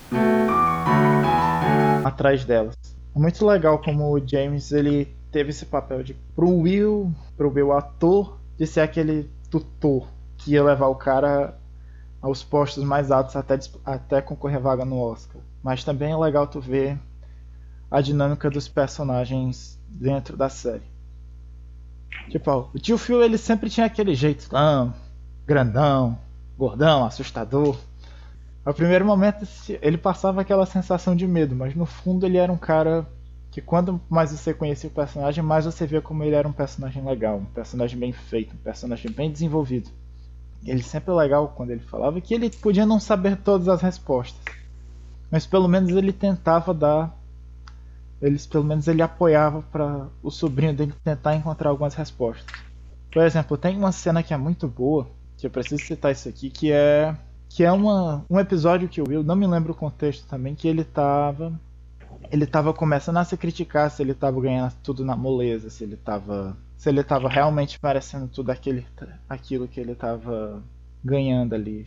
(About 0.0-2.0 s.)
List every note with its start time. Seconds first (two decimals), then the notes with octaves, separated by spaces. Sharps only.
0.12 B2 A3
0.48 E2 D6
0.67 C#6
0.86 D3 F#3 A3 B5
1.05 B5
1.23 E2 G#5
1.38 B5
1.42 A5
1.60 D3 F#3 A3 G#5
1.80 G#5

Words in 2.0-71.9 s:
atrás delas. É muito legal como o James ele teve esse papel de pro Will, pro Will ator, de ser aquele tutor que ia levar o cara aos postos mais altos até, até concorrer vaga no Oscar. Mas também é legal tu ver a dinâmica dos personagens dentro da série. Tipo, ó, o tio Phil ele sempre tinha aquele jeito tão grandão, gordão, assustador. Ao primeiro momento ele passava aquela sensação de medo, mas no fundo ele era um cara que quando mais você conhecia o personagem, mais você via como ele era um personagem legal, um personagem bem feito, um personagem bem desenvolvido. Ele sempre é legal quando ele falava que ele podia não saber todas as respostas, mas pelo menos ele tentava dar eles pelo menos ele apoiava para o sobrinho dele tentar encontrar algumas respostas. Por exemplo, tem uma cena que é muito boa, que eu preciso citar isso aqui, que é que é uma, um episódio que o Will, não me lembro o contexto também, que ele tava ele tava começando a se criticar se ele tava ganhando tudo na moleza, se ele tava se ele tava realmente merecendo tudo aquele, aquilo que ele tava ganhando ali,